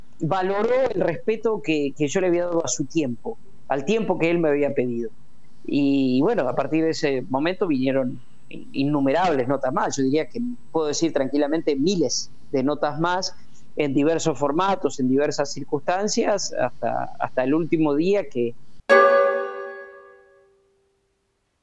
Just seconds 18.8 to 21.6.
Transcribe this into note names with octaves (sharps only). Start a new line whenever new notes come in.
G4 B4 C#5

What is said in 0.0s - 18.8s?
valoró el respeto que, que yo le había dado a su tiempo, al tiempo que él me había pedido. Y bueno, a partir de ese momento vinieron innumerables notas más, yo diría que puedo decir tranquilamente miles de notas más en diversos formatos, en diversas circunstancias, hasta, hasta el último día que,